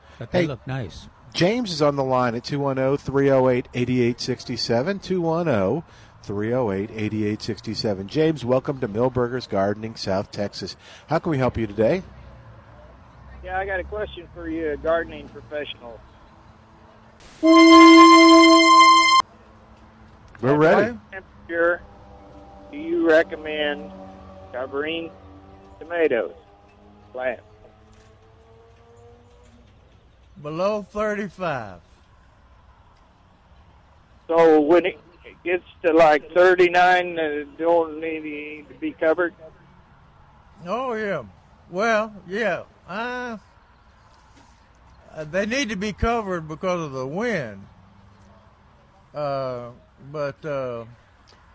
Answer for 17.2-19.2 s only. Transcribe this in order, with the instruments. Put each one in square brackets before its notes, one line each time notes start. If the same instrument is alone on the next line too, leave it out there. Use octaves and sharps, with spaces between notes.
[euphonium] E4 [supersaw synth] C6